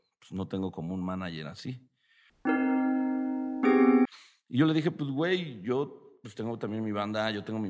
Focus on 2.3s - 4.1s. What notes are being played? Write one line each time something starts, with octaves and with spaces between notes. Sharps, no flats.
C4 D#4 A#4
B3 C4 G4 G#4 A#6 D7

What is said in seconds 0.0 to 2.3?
pues, no tengo como un manager así.